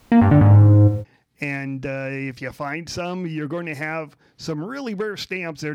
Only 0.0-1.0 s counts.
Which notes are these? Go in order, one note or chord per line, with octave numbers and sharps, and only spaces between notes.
A#3
G2
D3
G#2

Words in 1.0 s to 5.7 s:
And uh, if you find some, you're going to have some really rare stamps. They're